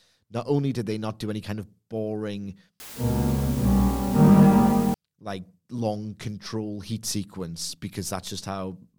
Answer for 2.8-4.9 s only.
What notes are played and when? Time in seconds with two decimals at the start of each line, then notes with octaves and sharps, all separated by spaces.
2.98 C#2 B2 A#3
3.55 B1 B2 G3 C#4
4.13 G#1 G#2 D#3 G3 A#3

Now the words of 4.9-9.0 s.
like long control heat sequence because that's just how